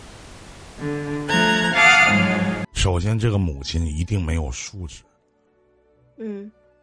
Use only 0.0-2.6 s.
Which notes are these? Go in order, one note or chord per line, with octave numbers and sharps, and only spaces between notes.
D3
F3 A3 A#5 F#6 G#6
F5 F#5 A5 D6 D#6 F6
G#2 F3 F#3 G#3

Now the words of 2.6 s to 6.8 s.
首先，这个母亲一定没有素质。嗯。